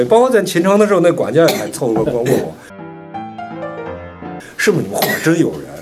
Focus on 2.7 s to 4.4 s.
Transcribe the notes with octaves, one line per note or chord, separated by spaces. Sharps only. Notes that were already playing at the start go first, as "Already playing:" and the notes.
Already playing: G2
E3
A2 G5
F5
E3
C5
D5
A#4
F2 C5
D3 F3